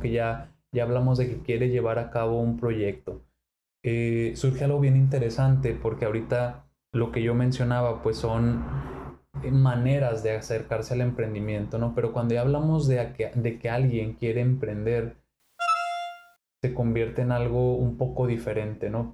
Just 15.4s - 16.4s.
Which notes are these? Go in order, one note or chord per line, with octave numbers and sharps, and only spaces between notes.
F5
E6
F5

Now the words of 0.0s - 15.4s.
Que ya, ya hablamos de que quiere llevar a cabo un proyecto. Eh, surge algo bien interesante porque ahorita lo que yo mencionaba pues son maneras de acercarse al emprendimiento, ¿no? Pero cuando ya hablamos de que, de que alguien quiere emprender,